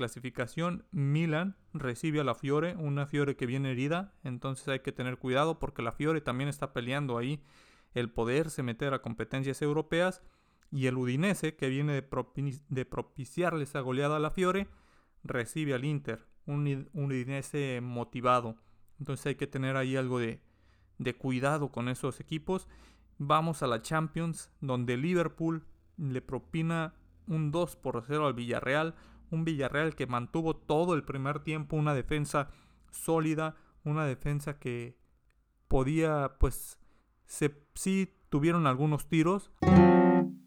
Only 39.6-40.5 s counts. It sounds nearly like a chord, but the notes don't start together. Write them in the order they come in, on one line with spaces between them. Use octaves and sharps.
F#4 F#3 C4 F3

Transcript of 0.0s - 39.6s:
clasificación. Milan recibe a la Fiore, una Fiore que viene herida, entonces hay que tener cuidado porque la Fiore también está peleando ahí el poderse meter a competencias europeas. Y el Udinese, que viene de, propiciarle esa goleada a la Fiore, recibe al Inter, un, Udinese motivado. Entonces hay que tener ahí algo de cuidado con esos equipos. Vamos a la Champions, donde Liverpool le propina un 2 por 0 al Villarreal. Un Villarreal que mantuvo todo el primer tiempo una defensa sólida, una defensa que podía, pues, se, tuvieron algunos tiros